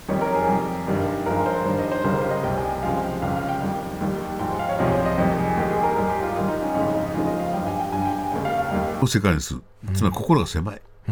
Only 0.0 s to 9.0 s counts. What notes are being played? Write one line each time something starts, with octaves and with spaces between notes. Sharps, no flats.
F2 D#3 G3 C#5
A#4
G#4
F2 C3 G3
G2 D#3 G3
G2 F3 G#3 A#4
C5
G2 D#3 G3 C5
D#5
C5
C#2 C#3 G3 A#4
C5
D#5
C2 C3 G3 G5
G#5
C#2 C3 F3 G#3 F5
G5
C#2 C#3 G3 F5
F5
G5
F2 D#3 G3
D#2 D#3 G3
G#2 F3 G#3 G5
F5
C#5
C2 C3 F3 G#3 D#5
C5
D#5
F2 D#3 G3
G#4
D#2 D#3 G#3 G4
G#4
A#4
G#2 G3 G#4
G4
F4
G#2 D#3 G3 D#4
D#4
C#4
F2 C#3 G#3 D#4
D#4
D#4
D#2 C#3 F3 G#3 F4
D#5
F5
G2 G3 G5
G#5
G5
G2 G3 G#5
G5
G#5
D#2 C#3 G#3 G5
F5
F5
D#2 D#3 G3 D#5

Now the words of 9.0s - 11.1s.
を世界にする。つまり心が狭い、